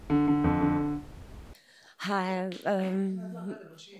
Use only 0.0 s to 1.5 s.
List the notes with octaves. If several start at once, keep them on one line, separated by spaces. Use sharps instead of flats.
D3
D3
F2
D3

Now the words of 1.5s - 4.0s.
Hi, um,